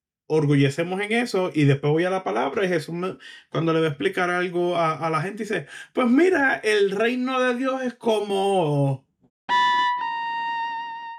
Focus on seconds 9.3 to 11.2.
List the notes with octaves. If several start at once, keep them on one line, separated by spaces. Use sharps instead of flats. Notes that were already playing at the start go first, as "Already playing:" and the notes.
B5 A6
A#5